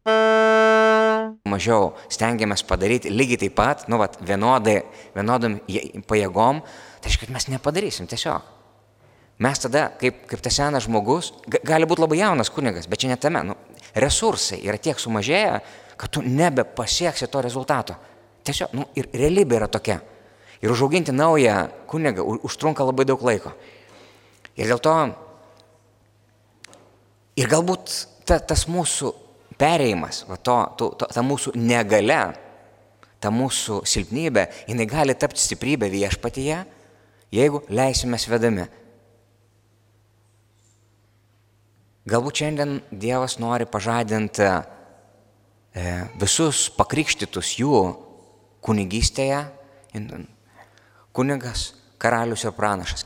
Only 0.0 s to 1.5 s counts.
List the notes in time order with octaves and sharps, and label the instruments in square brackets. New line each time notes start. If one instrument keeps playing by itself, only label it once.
[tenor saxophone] A3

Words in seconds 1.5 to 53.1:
mažiau, stengiamės padaryti lygiai taip pat, nu, vat, vienodai, vienodam pajėgom, tai reiškia, kad mes nepadarysim tiesiog. Mes tada, kaip, kaip tas senas žmogus, gali būti labai jaunas kunigas, bet čia ne tame. Nu, resursai yra tiek sumažėję, kad tu nebepasieksi to rezultato. Tiesiog, nu, ir realybė yra tokia. Ir užauginti naują kunigą užtrunka labai daug laiko. Ir dėl to, ir galbūt ta, tas mūsų perėjimas, va, to, to, to, ta mūsų negale, ta mūsų silpnybė, jinai gali tapti stiprybė viešpatyje, jeigu leisime svedami. Galbūt šiandien Dievas nori pažadinti e, visus pakrikštytus jų kunigystėje, kunigas, karalius ir pranašas,